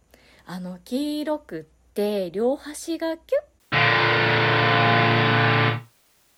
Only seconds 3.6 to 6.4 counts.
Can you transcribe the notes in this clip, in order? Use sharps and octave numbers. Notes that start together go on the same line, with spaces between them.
A#2 D3